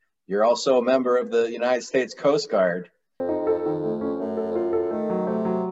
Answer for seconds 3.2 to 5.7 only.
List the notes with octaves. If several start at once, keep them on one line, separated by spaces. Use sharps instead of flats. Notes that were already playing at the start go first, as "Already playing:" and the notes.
Already playing: F2 C4
D#4
A4
D#3
A3
C#4
F#2 A3
A4
F2
F#2 F4
A4
D#3 A3
F#3
C3 A3
F#3